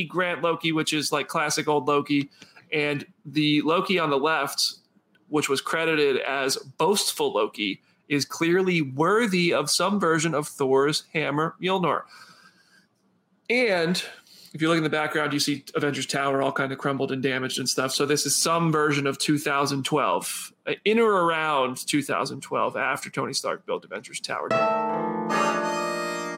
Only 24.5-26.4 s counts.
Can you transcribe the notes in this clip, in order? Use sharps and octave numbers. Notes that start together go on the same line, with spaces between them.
D#3 A3 E5
E3 F3
G3 C#4 D4 G#4 A#4 D#5
A#3 D#5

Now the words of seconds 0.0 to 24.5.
Grant Loki, which is like classic old Loki. And the Loki on the left, which was credited as boastful Loki, is clearly worthy of some version of Thor's hammer Mjolnir. And if you look in the background, you see Avengers Tower all kind of crumbled and damaged and stuff. So this is some version of 2012, uh, in or around 2012, after Tony Stark built Avengers Tower.